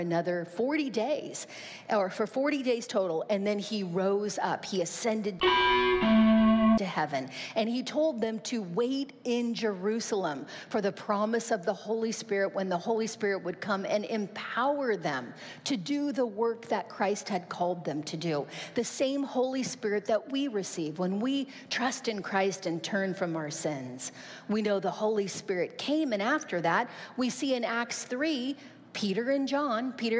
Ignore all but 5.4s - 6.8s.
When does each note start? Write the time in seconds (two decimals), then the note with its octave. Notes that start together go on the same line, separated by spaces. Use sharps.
5.43 F#4 B5
6.02 A3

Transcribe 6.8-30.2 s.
to heaven, and he told them to wait in Jerusalem for the promise of the Holy Spirit when the Holy Spirit would come and empower them to do the work that Christ had called them to do. The same Holy Spirit that we receive when we trust in Christ and turn from our sins. We know the Holy Spirit came, and after that, we see in Acts 3 Peter and John, Peter